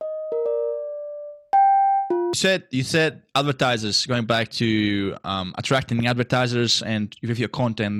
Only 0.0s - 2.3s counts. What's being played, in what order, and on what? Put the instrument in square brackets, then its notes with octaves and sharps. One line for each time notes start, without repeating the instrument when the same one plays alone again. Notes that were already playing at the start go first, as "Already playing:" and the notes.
[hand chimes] D#5
A#4
D5
G5
F4